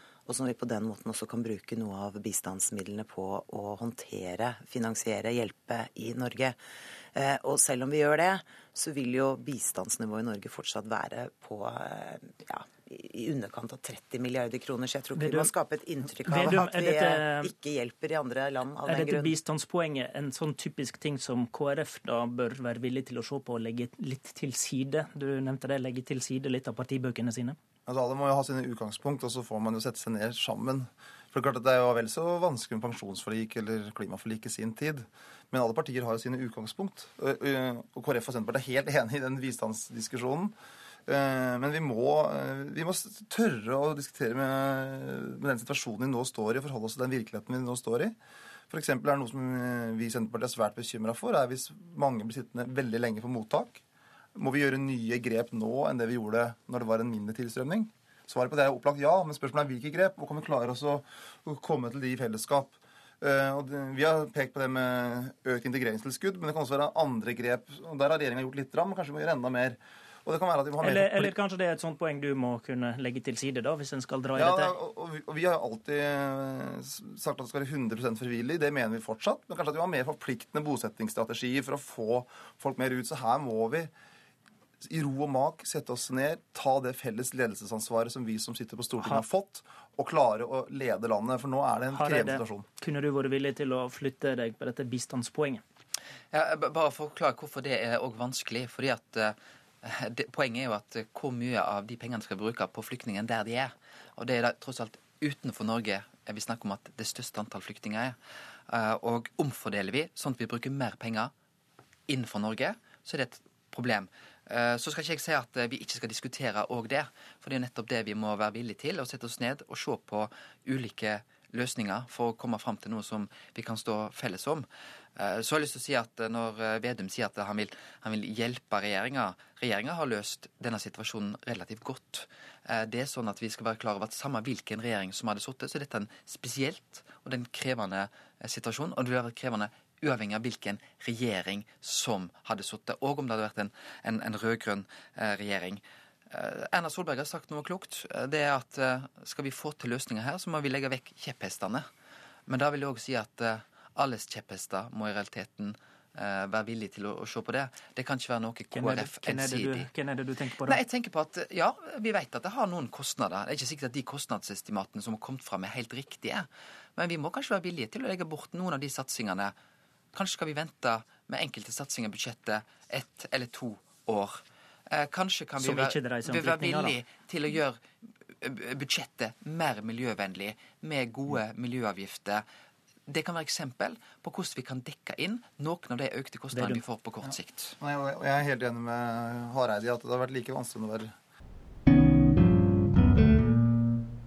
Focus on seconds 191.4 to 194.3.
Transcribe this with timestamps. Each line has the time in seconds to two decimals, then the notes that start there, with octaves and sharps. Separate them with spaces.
191.87 C2 D#3 B3 C#4
192.37 A#1 G2 C#3 F3
192.94 D1 F#2 B3
193.14 D#1 D2 C3 A3
193.39 A#2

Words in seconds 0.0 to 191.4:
og som vi på den måten også kan bruke noe av bistandsmidlene på å håndtere, finansiere, hjelpe i Norge. Eh, og selv om vi gjør det, så vil jo bistandsnivået i Norge fortsatt være på ja, i underkant av 30 milliarder kroner. Så jeg tror ikke vi må skape et inntrykk av at vi dette, ikke hjelper i andre land av den grunn. Er dette bistandspoenget en sånn typisk ting som KrF da bør være villig til å se på og legge litt til side? Du nevnte det, legge til side litt av partibøkene sine? Altså Alle må jo ha sine utgangspunkt, og så får man jo sette seg ned sammen. For Det er klart at det er jo vel så vanskelig med pensjonsforlik eller klimaforlik i sin tid. Men alle partier har jo sine utgangspunkt. Og KrF og Senterpartiet er helt enig i den bistandsdiskusjonen. Eh, men vi må, eh, vi må tørre å diskutere med, med, den situasjonen vi nå står i, og forholde oss til den virkeligheten vi nå står i. F.eks. er det noe som eh, vi i Senterpartiet er svært bekymra for, er hvis mange blir sittende veldig lenge på mottak. Må vi gjøre nye grep nå enn det vi gjorde når det var en mindre tilstrømning? Svaret på det er opplagt ja, men spørsmålet er hvilke grep. Og kan vi klare oss å komme til de i fellesskap? vi har pekt på det med økt integreringstilskudd, men det kan også være andre grep. og Der har regjeringa gjort litt, men kanskje vi må gjøre enda mer. Og det kan være at vi må ha mer eller, eller kanskje det er et sånt poeng du må kunne legge til side, da, hvis en skal dra i ja, dette? Og, og, vi, og vi har alltid eh, sagt at det skal være 100% frivillig. Det mener vi fortsatt. Men kanskje at vi har mer forpliktende bosettingsstrategier for å få folk mer ut. Så her må vi i ro og mak sette oss ned, ta det felles ledelsesansvaret som vi som sitter på Stortinget har fått, og klare å lede landet. For nå er det en krevende situasjon. Kunne du vært villig til å flytte deg på dette bistandspoenget? Ja, bare for å forklare hvorfor det er òg vanskelig. fordi at det, poenget er jo at hvor mye av de pengene skal bruke på flyktningene der de er. Og det er da tross alt utenfor Norge vi snakker om at det største antall flyktninger er. Og omfordeler vi sånn at vi bruker mer penger innenfor Norge, så er det et problem. Eh, så skal ikke jeg si at eh, vi ikke skal diskutere òg det, for det er nettopp det vi må være villige til. Å sette oss ned og se på ulike løsninger for å komme fram til noe som vi kan stå felles om. Eh, så har jeg lyst til å si at Når Vedum sier at han vil, han vil hjelpe regjeringa Regjeringa har løst denne situasjonen relativt godt. Det er sånn at Vi skal være klar over at samme hvilken regjering som hadde sittet, så er dette en spesielt og en krevende situasjon. Og det vil være krevende uavhengig av hvilken regjering som hadde sittet, og om det hadde vært en, en, en rød-grønn eh, regjering. Eh, Erna Solberg har sagt noe klokt. Eh, det er at skal vi få til løsninger her, så må vi legge vekk kjepphestene. Men da vil jeg òg si at alles kjepphester må i realiteten være villig til å, se på det. Det kan ikke være noe KrF ensidig. Hvem er det du tenker på da? Nei, jeg tenker på at ja, Vi vet at det har noen kostnader. Det er ikke sikkert at de kostnadsestimatene som har kommet fram, er helt riktige. Men vi må kanskje være villige til å legge bort noen av de satsingene Kanskje skal vi vente med enkelte satsinger i budsjettet ett eller to år. Eh, kanskje kan vi være, være villige til å gjøre budsjettet mer miljøvennlig med gode miljøavgifter. Det kan være eksempel på hvordan vi kan dekke inn noen av de økte kostnadene vi får på kort sikt. Ja. Jeg er helt enig med Hareide i at det har vært like vanskelig å være